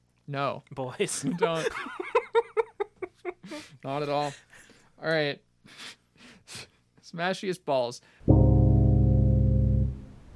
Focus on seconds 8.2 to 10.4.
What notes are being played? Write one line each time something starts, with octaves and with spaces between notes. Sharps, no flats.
C2 G#2 C3